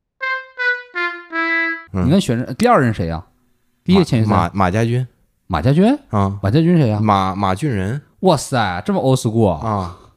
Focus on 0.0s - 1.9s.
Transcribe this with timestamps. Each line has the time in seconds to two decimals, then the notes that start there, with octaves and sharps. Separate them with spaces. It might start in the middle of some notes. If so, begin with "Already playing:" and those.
0.21 C5
0.59 B4
0.95 F4
1.33 E4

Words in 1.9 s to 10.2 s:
嗯你看选人第二人谁呀？第一个钱学森，马马家军马家军，啊，马家军谁呀？马马俊仁。哇塞，这么 old school 啊